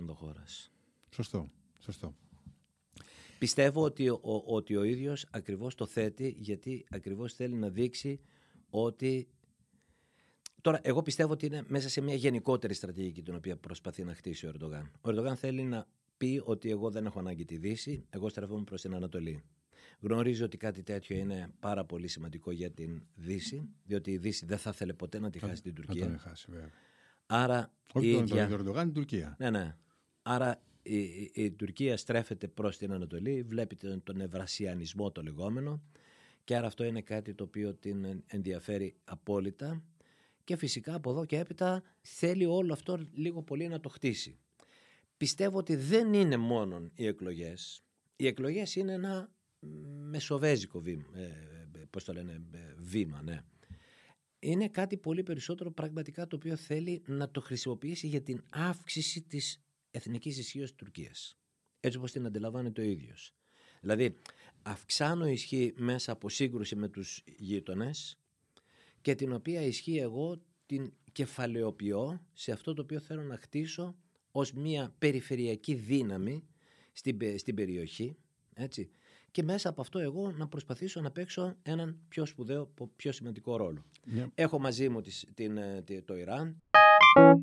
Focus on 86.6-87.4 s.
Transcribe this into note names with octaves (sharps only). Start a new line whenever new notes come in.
D#5 G#5
C6 D6
E3 C#4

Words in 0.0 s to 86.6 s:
ενδοχώρας; Σωστό. Σωστό. Πιστεύω ότι ο, ότι ο ίδιος ακριβώς το θέτει γιατί ακριβώς θέλει να δείξει ότι... Τώρα, εγώ πιστεύω ότι είναι μέσα σε μια γενικότερη στρατηγική την οποία προσπαθεί να χτίσει ο Ερντογάν. Ο Ερντογάν θέλει να πει ότι εγώ δεν έχω ανάγκη τη Δύση, εγώ στρέφομαι προς την Ανατολή. Γνωρίζει ότι κάτι τέτοιο είναι πάρα πολύ σημαντικό για την Δύση, διότι η Δύση δεν θα ήθελε ποτέ να τη χάσει την Τουρκία. Να τον χάσει, βέβαια. Άρα. Όχι τον ίδια... Ερντογάν, την Τουρκία. Ναι, ναι. Άρα η, η, Τουρκία στρέφεται προς την Ανατολή, βλέπει τον, τον ευρασιανισμό το λεγόμενο και άρα αυτό είναι κάτι το οποίο την ενδιαφέρει απόλυτα και φυσικά από εδώ και έπειτα θέλει όλο αυτό λίγο πολύ να το χτίσει. Πιστεύω ότι δεν είναι μόνο οι εκλογές. Οι εκλογές είναι ένα μεσοβέζικο βήμα, ε, πώς το λένε, ε, βήμα, ναι. Είναι κάτι πολύ περισσότερο πραγματικά το οποίο θέλει να το χρησιμοποιήσει για την αύξηση της εθνικής ισχύως της Τουρκίας. Έτσι όπως την αντιλαμβάνεται ο ίδιος. Δηλαδή, αυξάνω ισχύ μέσα από σύγκρουση με τους γείτονες και την οποία ισχύ εγώ την κεφαλαιοποιώ σε αυτό το οποίο θέλω να χτίσω ως μια περιφερειακή δύναμη στην, στην περιοχή έτσι, και μέσα από αυτό εγώ να προσπαθήσω να παίξω έναν πιο σπουδαίο, πιο σημαντικό ρόλο. Yeah. Έχω μαζί μου την, ε, το Ιράν,